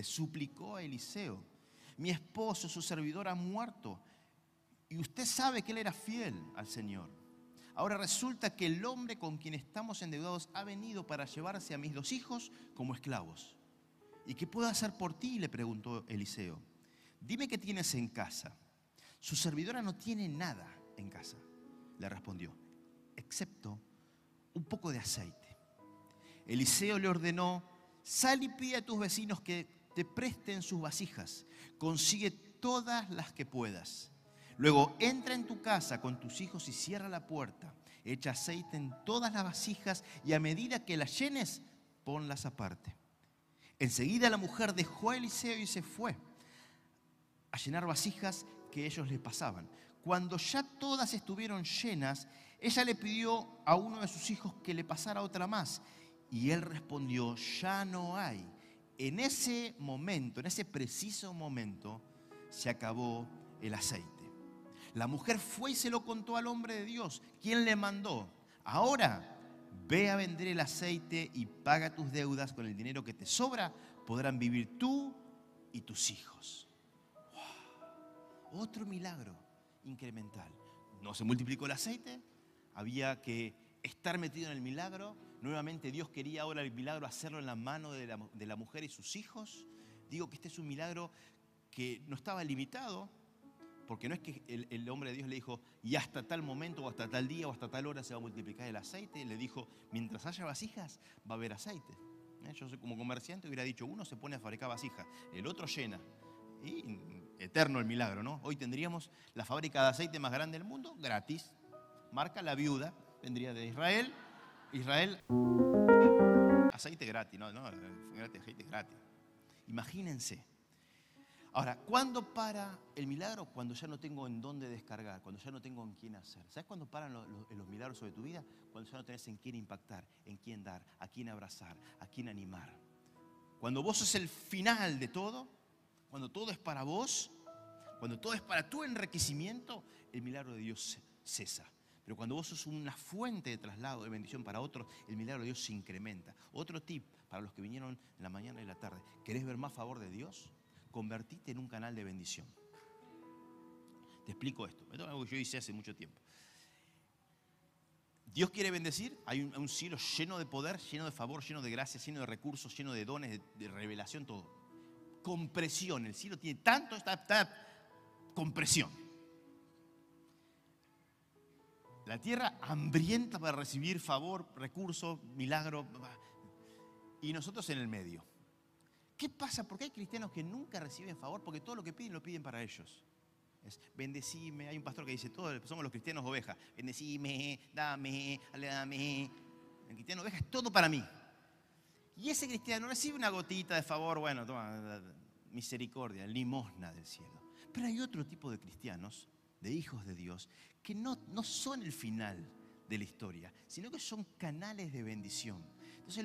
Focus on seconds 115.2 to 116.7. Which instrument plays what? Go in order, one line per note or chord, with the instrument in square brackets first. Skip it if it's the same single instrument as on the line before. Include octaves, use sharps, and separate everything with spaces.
[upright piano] B2
F4
C4
G#3
[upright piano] C4 [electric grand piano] A#4
[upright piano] C4
G3
C4
C#4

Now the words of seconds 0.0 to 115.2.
suplicó a Eliseo: Mi esposo, su servidor, ha muerto. Y usted sabe que él era fiel al Señor. Ahora resulta que el hombre con quien estamos endeudados ha venido para llevarse a mis dos hijos como esclavos. ¿Y qué puedo hacer por ti? le preguntó Eliseo. Dime qué tienes en casa. Su servidora no tiene nada en casa, le respondió, excepto un poco de aceite. Eliseo le ordenó, sal y pide a tus vecinos que te presten sus vasijas, consigue todas las que puedas. Luego entra en tu casa con tus hijos y cierra la puerta. Echa aceite en todas las vasijas y a medida que las llenes, ponlas aparte. Enseguida la mujer dejó a Eliseo y se fue a llenar vasijas que ellos le pasaban. Cuando ya todas estuvieron llenas, ella le pidió a uno de sus hijos que le pasara otra más. Y él respondió, ya no hay. En ese momento, en ese preciso momento, se acabó el aceite. La mujer fue y se lo contó al hombre de Dios, quien le mandó, ahora ve a vender el aceite y paga tus deudas con el dinero que te sobra, podrán vivir tú y tus hijos. Wow. Otro milagro incremental. No se multiplicó el aceite, había que estar metido en el milagro. Nuevamente Dios quería ahora el milagro hacerlo en la mano de la, mujer y sus hijos. Digo que este es un milagro que no estaba limitado, porque no es que el, hombre de Dios le dijo, y hasta tal momento, o hasta tal día, o hasta tal hora se va a multiplicar el aceite. Le dijo, mientras haya vasijas, va a haber aceite. ¿Eh? Yo como comerciante hubiera dicho, uno se pone a fabricar vasijas, el otro llena. Y eterno el milagro, ¿no? Hoy tendríamos la fábrica de aceite más grande del mundo, gratis. Marca la viuda, vendría de Israel. Israel,